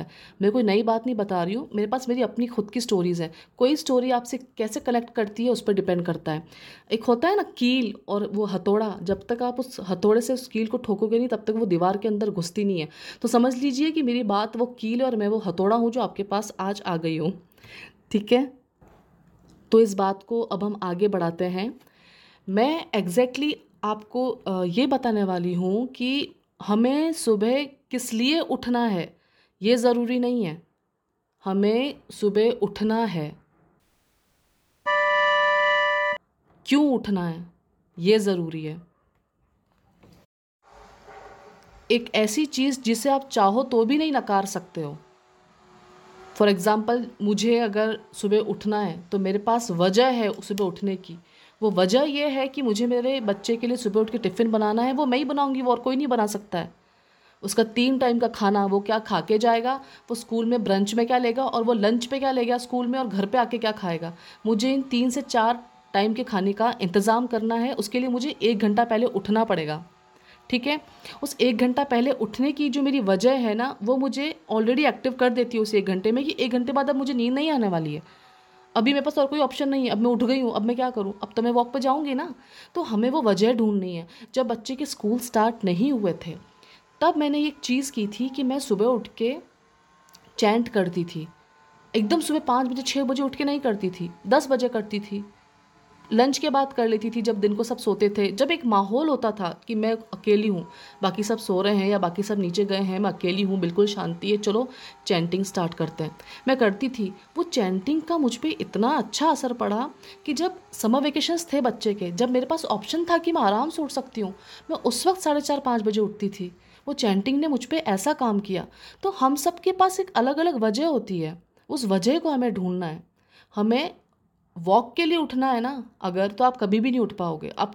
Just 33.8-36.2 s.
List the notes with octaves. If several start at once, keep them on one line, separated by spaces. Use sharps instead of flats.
D5 B5